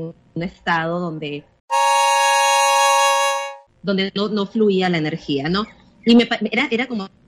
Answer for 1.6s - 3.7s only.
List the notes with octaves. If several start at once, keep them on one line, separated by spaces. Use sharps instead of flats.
C#5 G#5 A#5